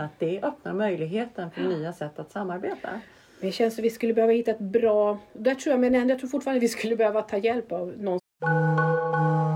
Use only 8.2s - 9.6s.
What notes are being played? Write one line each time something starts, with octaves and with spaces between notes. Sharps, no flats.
D#3 B4 G#5 C#6 F#6
B4 G#5 C#6 F#6
D#3 B4 G#5 C#6 F#6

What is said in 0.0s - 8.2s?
Att det öppnar möjligheten för nya sätt att samarbeta. Men det känns som vi skulle behöva hitta ett bra... Där tror jag, men ändå, jag tror fortfarande vi skulle behöva ta hjälp av någon